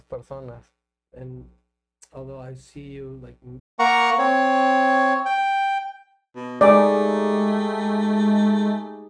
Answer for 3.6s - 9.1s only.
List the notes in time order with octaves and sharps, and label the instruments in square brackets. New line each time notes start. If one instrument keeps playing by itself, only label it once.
[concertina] A#3 A#4 F#5 A#5 C#6
C4 C#5
G5
[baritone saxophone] B2
[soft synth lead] G#3 [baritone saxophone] A3 [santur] D#4 G4 G#4 [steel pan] D5